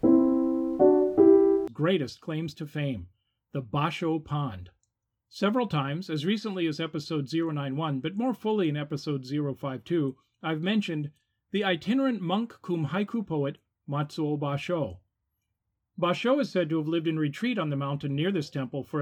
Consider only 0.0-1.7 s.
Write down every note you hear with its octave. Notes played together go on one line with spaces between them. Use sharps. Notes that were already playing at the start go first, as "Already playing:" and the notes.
C4 E4
D4 F#4
E4 G4